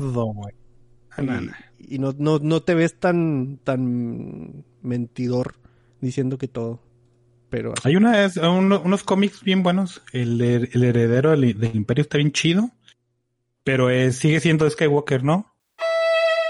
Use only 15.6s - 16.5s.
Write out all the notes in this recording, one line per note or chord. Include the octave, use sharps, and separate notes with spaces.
E5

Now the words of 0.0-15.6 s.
todo, güey. Ah. Y, y no, no, no te ves tan, tan mentidor diciendo que todo. Pero así. Hay una, uno- unos cómics bien buenos. El, el heredero del, del imperio está bien chido. Pero eh, sigue siendo Skywalker, ¿no?